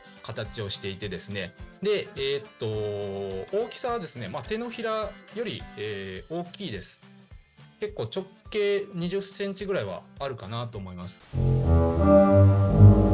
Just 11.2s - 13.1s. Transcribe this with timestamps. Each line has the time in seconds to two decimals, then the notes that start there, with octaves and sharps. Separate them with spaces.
11.35 F1
11.65 E2
12.00 G3 D4
12.32 G2
12.68 G#1 G2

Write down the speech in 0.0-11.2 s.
形をしていてですね。で、えっと、大きさはですね、まあ、手のひらより、え大きいです。結構直径20センチぐらいはあるかなと思います。